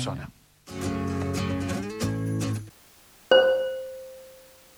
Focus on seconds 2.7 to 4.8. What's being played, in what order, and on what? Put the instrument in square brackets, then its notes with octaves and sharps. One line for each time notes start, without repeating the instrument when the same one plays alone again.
[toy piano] C5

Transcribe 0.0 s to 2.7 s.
sona.